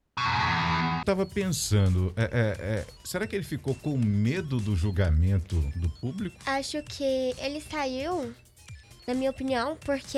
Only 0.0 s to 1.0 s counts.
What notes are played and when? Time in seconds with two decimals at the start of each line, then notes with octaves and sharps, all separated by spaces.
0.18 B2
0.25 E2
0.32 G#2
0.39 A2
0.46 E2